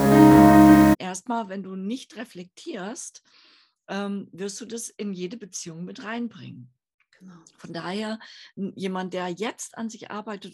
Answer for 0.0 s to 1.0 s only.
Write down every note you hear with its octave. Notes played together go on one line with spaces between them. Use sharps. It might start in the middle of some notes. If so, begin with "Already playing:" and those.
Already playing: C#2 C#3
D#4
C#2
D#4
D#4